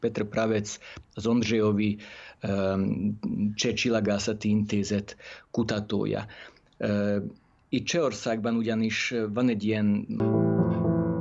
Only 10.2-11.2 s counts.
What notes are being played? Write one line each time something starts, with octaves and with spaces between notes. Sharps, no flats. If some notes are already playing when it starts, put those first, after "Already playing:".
Already playing: A2 G3
E3
F2
E3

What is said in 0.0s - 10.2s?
Petr Pravec az Ondřejovi cseh csillagászati intézet kutatója. Itt Csehországban ugyanis van egy ilyen,